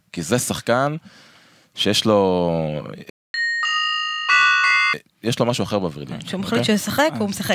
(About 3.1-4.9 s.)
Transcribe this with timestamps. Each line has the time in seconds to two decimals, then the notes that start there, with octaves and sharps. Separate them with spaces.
3.34 A#6
3.63 D#6 F7
4.29 C#6 D6 F#6 B6 E7
4.64 C#6 B6 C7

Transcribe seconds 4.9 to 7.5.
יש לו משהו אחר בוורידים. כשהוא מחליט שישחק הוא משחק.